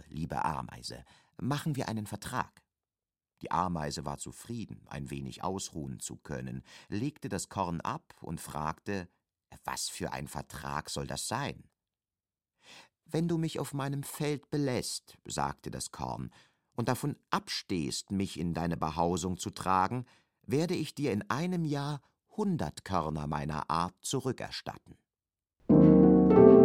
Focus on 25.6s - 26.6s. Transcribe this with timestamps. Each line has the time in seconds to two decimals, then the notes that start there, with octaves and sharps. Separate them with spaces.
25.69 D#2 D#3 F#3 C4
26.03 F#4
26.30 A4
26.36 B2 A3 C4 G4